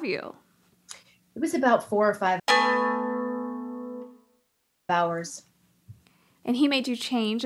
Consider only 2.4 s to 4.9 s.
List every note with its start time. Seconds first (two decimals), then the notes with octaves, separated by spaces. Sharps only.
2.48 A3 B3 G#5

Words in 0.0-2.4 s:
you? it was about four or five